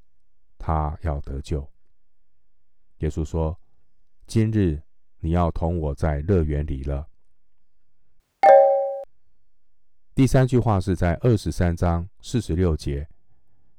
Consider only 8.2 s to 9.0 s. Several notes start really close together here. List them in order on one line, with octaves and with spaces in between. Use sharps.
G5 D#5 C#5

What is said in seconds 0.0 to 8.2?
他要得救。耶稣说：“今日你要同我在乐园里了。”